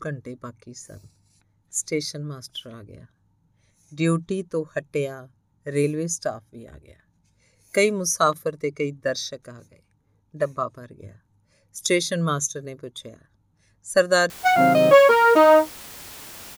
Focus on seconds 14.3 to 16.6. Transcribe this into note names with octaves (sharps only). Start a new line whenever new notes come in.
F#5
C3 D#3 F#3 C4 F5
D#5
C#5
A#4
D#4